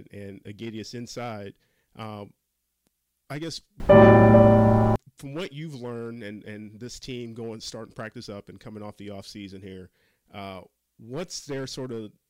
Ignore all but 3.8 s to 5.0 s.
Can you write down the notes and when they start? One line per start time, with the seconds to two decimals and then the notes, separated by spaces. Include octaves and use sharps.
3.89 B1 A2 G3 D5
4.34 D5